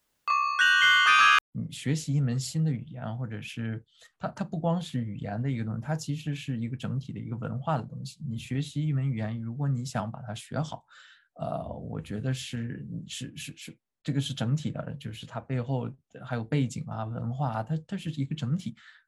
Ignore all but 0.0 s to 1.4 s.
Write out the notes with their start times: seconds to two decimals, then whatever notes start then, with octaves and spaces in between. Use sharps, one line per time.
0.28 C#6 D6
0.59 F#6 G6 A#6 F7 F#7
0.81 F#6 C7 G7
1.06 D6 D#6 G6 A6 D7 D#7
1.19 D6 E6 G#6 D#7 G7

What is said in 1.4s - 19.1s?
你学习一门新的语言，或者是它它不光是语言的一个东西，它其实是一个整体的一个文化的东西。你学习一门语言，如果你想把它学好，呃，我觉得是是是是这个是整体的，就是它背后还有背景啊、文化啊，它它是一个整体，